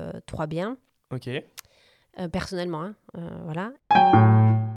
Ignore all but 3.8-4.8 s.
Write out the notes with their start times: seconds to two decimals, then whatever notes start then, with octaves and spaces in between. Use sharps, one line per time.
3.91 G#5
3.95 F#3 G5
4.13 A2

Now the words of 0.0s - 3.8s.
trois biens, Ok. Euh, personnellement. hein, euh, voilà.